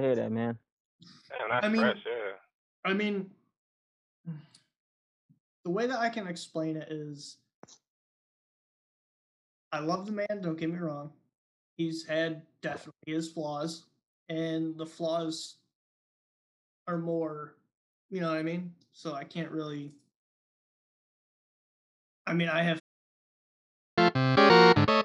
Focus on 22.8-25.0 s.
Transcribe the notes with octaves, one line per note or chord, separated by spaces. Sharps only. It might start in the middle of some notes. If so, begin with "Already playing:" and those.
F3 A3 F4
C3
G#3 C#4 G4 D5
F3 A#3 F#4 A#4 C#6
G#2 D3
A3 C#5 D#5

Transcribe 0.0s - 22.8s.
hear that, man. Damn, that's I mean- fresh yeah I mean, the way that I can explain it is I love the man, don't get me wrong. He's had definitely his flaws, and the flaws are more, you know what I mean? So I can't really I mean, I have